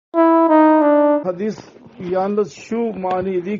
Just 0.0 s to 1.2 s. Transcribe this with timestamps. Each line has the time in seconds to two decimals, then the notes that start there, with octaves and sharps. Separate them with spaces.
0.16 E4
0.49 D#4
0.81 D4